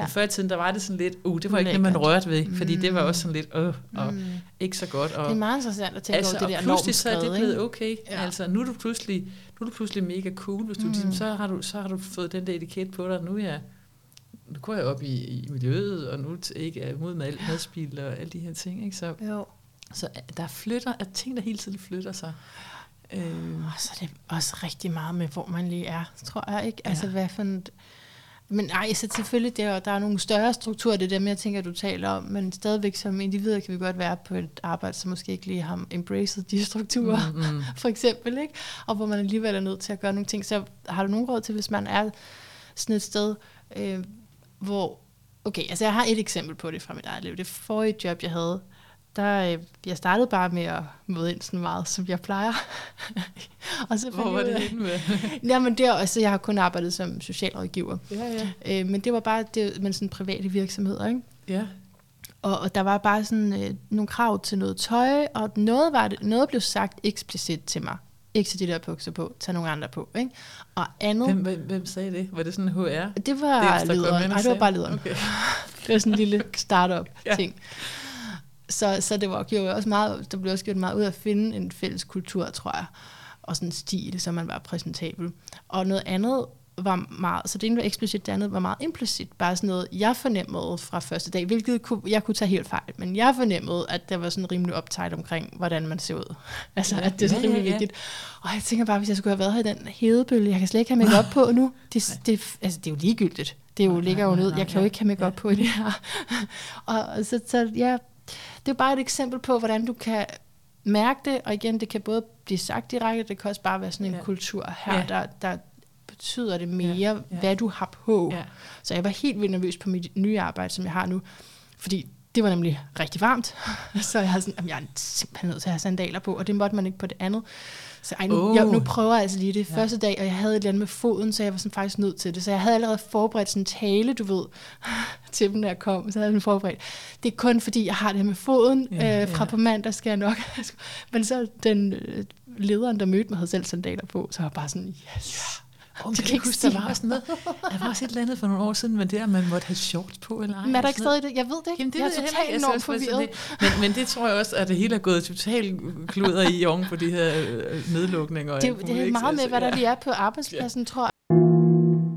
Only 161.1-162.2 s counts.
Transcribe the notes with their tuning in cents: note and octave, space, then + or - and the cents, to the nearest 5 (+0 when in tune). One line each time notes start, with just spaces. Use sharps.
E3 +0 A#3 -5 F4 +20